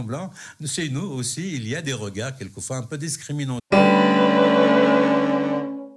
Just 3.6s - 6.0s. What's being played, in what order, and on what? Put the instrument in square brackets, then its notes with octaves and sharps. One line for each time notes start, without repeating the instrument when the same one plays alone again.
[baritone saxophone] D3 [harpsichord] G3 [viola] A3 B4 [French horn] C#4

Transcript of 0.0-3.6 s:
blanc. Chez nous aussi, il y a des regards quelquefois un peu discriminants